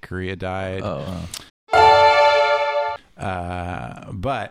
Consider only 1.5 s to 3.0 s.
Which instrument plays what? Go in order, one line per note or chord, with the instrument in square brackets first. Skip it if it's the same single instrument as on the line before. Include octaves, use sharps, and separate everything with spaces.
[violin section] A4 D5 [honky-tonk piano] F5 A5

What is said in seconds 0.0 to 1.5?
Corea died. oh.